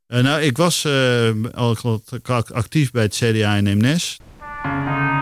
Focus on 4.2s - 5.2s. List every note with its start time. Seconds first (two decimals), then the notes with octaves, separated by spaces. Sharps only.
4.41 D4
4.64 C#3
4.86 D3 D#4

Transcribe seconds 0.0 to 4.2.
Uh, nou, ik was uh, al actief bij het CDA in Eemnes.